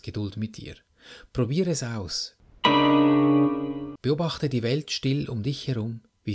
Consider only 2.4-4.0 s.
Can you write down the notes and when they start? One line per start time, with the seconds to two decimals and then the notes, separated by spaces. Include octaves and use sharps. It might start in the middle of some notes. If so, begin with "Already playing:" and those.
2.65 C#3 D4 D#4 A#4 B5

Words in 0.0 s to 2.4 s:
Geduld mit dir. Probiere es aus,